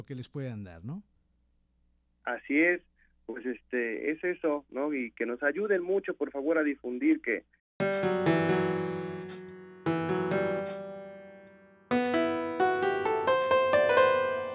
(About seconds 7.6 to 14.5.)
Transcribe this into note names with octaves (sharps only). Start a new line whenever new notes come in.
G3
F#3
E3
F#3
E3
F#3
G3
B3
E4
F#4
G4
A4
C5
C5
D5
B4
C5